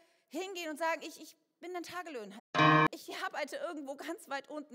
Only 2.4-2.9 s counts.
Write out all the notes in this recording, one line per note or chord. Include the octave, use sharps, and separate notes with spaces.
F2 D#3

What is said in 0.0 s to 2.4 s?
hingehen und sagen, ich, ich bin ein Tagelöhner.